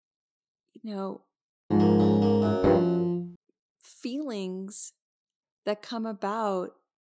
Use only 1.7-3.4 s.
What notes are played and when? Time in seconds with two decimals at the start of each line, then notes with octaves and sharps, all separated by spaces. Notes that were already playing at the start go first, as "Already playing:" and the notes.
Already playing: G#2 F3
1.80 A#3
2.00 C#3
2.22 A#3
2.42 F#2
2.64 G2 F3